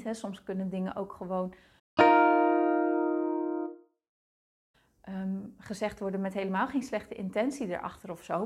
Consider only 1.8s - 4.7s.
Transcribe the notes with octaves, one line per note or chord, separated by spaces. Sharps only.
D#4 F4 A#4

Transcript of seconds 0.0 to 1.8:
Hè. Soms kunnen dingen ook gewoon